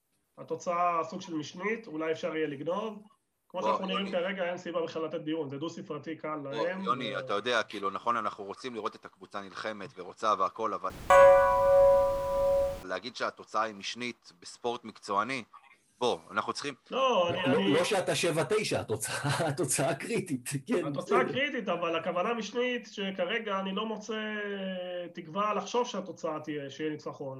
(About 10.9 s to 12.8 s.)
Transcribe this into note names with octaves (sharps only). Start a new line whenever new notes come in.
C#5 F#5 B5 D6